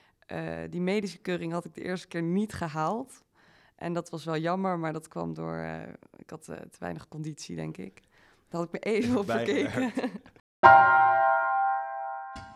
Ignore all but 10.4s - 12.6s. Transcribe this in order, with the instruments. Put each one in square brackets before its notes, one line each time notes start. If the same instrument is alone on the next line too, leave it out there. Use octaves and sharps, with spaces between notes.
[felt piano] E5 G5 A#5 C6 F6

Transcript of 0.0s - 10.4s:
Uh, die medische keuring had ik de eerste keer niet gehaald. En dat was wel jammer, maar dat kwam door, ik had te weinig conditie, denk ik. Daar had ik me even op verkeken.